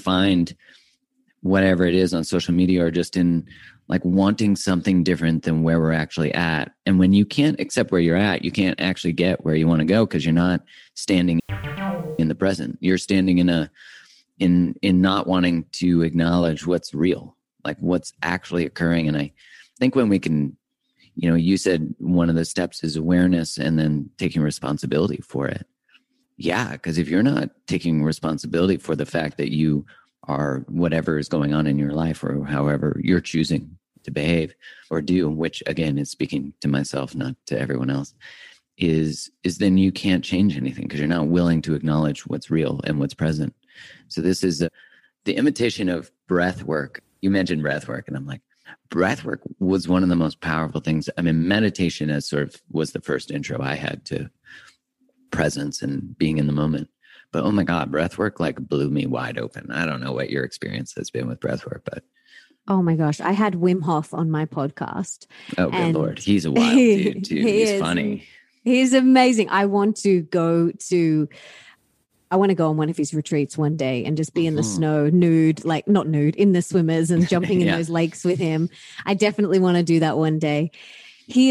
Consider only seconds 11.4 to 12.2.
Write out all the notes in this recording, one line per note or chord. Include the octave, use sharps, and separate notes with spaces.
G2
D3
G3
F3
D#3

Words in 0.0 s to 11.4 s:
find, whatever it is on social media or just in like wanting something different than where we're actually at. And when you can't accept where you're at, you can't actually get where you want to go because you're not standing